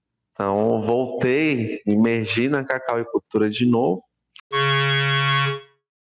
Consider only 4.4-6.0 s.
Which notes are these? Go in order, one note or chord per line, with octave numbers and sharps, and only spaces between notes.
C#3 C#6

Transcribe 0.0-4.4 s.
Então, voltei, emergi na cacauicultura de novo,